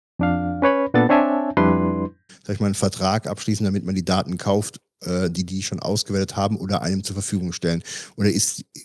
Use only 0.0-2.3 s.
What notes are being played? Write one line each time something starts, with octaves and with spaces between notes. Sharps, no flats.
F2 D4 F5
C#4 B4 C#5 B5
A#2 B3 D4 A4 A6
C4 D4 C#5 E5 G#5 A5
F2 G3 D4 E4 B4 C6